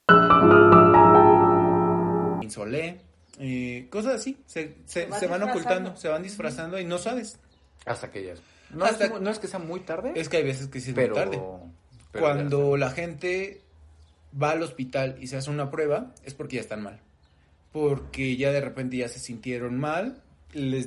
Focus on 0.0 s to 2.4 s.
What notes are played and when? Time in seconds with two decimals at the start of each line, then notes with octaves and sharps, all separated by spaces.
0.09 A#1 E6 F#6
0.30 D6 E6
0.41 G#2 F3
0.51 D#6 F6
0.72 A#1 D6 E6
0.94 G#5 A#5
1.04 G#2 F3
1.15 G5 A5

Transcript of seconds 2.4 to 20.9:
insolé. eh, cosas así. Se, se, Se van se van disfrazando. ocultando, se van disfrazando y no sabes. Hasta que ya es. No, Hasta- es, no es que sea muy tarde, Es que hay veces que sí es muy tarde. pero Cuando la gente va al hospital y se hace una prueba, es porque ya están mal. Porque ya de repente ya se sintieron mal, les